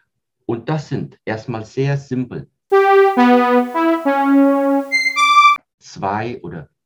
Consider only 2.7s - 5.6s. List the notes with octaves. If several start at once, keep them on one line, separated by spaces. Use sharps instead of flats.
G4
B3
E4
C#4
C7
D6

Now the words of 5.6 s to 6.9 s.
zwei oder